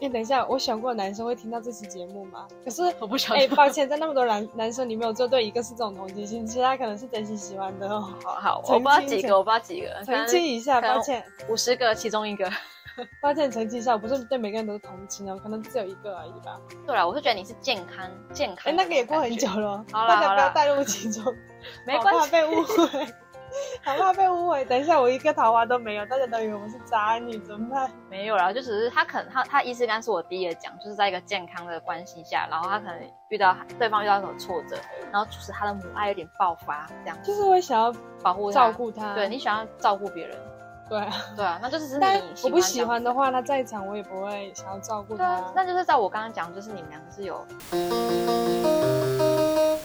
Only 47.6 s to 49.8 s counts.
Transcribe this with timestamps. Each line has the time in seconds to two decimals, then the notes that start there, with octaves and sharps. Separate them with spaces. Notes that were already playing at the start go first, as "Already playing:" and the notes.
47.72 F3
47.91 A#3
48.09 F3
48.28 A#3
48.46 F3
48.64 D#4
48.82 C3
49.02 C3
49.19 D#4
49.37 D#4
49.56 D#4